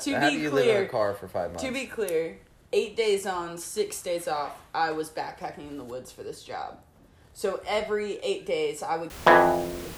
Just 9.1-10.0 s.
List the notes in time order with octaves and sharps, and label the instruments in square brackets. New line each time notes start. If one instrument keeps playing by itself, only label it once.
[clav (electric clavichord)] F2 E3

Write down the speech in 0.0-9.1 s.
to how be do you live in clear- a car for five months? To be clear, eight days on, six days off, I was backpacking in the woods for this job. So every eight days, I would